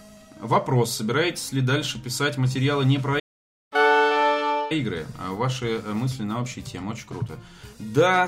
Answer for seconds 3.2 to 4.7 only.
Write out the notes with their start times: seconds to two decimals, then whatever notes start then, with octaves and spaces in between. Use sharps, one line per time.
3.75 D4 A4 F#5
4.11 D5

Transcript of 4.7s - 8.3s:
игры, а ваши э, мысли на общие темы? Очень круто. Да,